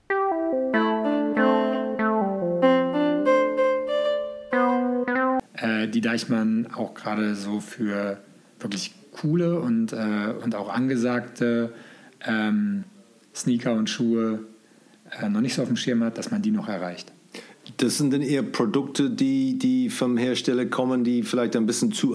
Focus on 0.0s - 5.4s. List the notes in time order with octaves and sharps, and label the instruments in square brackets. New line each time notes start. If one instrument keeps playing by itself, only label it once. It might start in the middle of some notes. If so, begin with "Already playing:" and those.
[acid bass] G4
E4
C4
[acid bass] A3 [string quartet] E4
[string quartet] D4
[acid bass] A3 [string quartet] C4
[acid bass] A3
G3
F3
[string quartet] C4
D4
[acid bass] G3
[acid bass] A3 [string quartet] C5
[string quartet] C5
D5
[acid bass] B3 [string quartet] C5
[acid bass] B3
C4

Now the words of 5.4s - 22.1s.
äh, die Deichmann auch gerade so für wirklich coole und, äh, und auch angesagte ähm, Sneaker und Schuhe äh, noch nicht so auf dem Schirm hat, dass man die noch erreicht. Das sind dann eher Produkte, die, die vom Hersteller kommen, die vielleicht ein bisschen zu